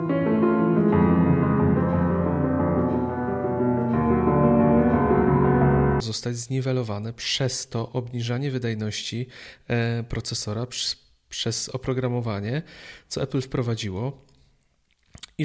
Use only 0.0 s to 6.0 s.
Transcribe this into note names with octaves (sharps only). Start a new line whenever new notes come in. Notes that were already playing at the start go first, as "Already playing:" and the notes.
Already playing: E3 F4
C#4
A3
F4
E3
G#3
F2
E3
C#3
G#3
F2
C4
F2
G3
D3
C4
F2
B2
B2
B3
G3
B2
B2
A#3
D#2
F#3
D3
A#3
D#2
B3
C#2
F#3
C#3
B3
C#2